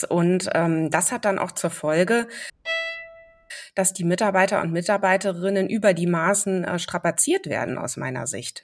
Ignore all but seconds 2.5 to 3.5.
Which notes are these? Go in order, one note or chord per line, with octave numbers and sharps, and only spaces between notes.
E5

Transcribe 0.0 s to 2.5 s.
Und ähm, das hat dann auch zur Folge,